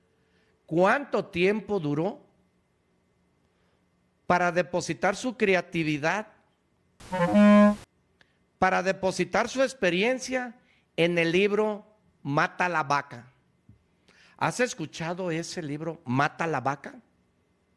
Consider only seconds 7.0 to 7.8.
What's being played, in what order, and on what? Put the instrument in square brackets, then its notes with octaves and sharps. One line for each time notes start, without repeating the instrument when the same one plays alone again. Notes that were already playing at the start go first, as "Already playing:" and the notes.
[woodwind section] F#3
F3
G#2
G#3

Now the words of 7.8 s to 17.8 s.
para depositar su experiencia en el libro Mata la vaca. ¿Has escuchado ese libro Mata la vaca?